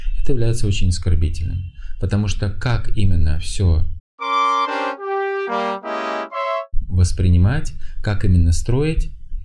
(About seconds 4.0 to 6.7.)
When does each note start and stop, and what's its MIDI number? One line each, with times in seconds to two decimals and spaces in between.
4.21 4.66 61
4.21 4.66 70
4.21 4.66 84
4.21 4.66 86
4.67 4.91 61
4.67 4.91 62
4.67 4.91 67
4.67 4.91 70
4.67 4.91 72
4.99 5.44 67
5.48 5.74 55
5.48 5.74 58
5.84 6.23 56
5.84 6.23 58
5.84 6.23 61
5.84 6.23 64
5.84 6.23 67
5.84 6.23 75
6.32 6.59 73
6.32 6.59 76
6.32 6.59 84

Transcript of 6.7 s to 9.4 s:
воспринимать, как именно строить